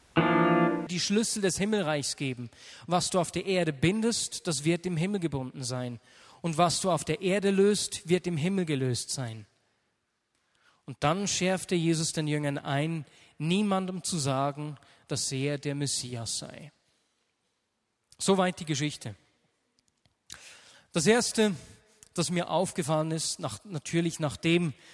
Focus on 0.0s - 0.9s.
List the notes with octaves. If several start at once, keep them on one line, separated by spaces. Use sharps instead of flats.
E3 F3 A#3 D4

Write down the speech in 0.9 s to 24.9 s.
die Schlüssel des Himmelreichs geben. Was du auf der Erde bindest, das wird im Himmel gebunden sein und was du auf der Erde löst, wird im Himmel gelöst sein. Und dann schärfte Jesus den Jüngern ein, niemandem zu sagen, dass er der Messias sei. Soweit die Geschichte. Das erste, das mir aufgefallen ist, nach, natürlich nachdem